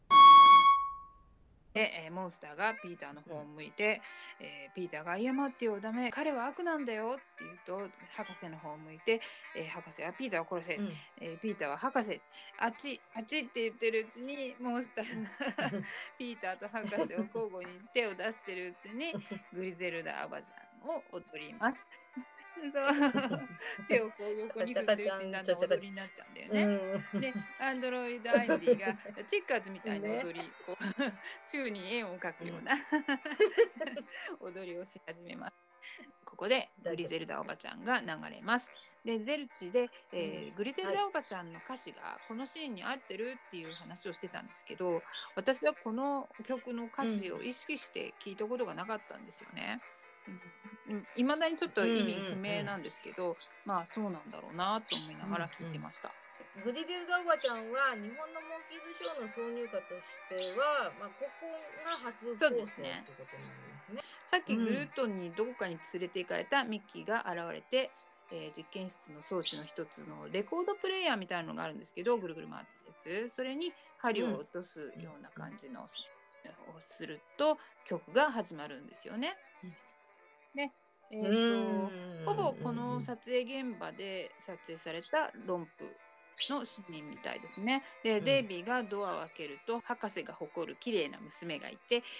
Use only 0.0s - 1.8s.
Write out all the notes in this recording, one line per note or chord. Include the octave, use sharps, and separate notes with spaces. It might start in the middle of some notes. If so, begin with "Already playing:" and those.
C#6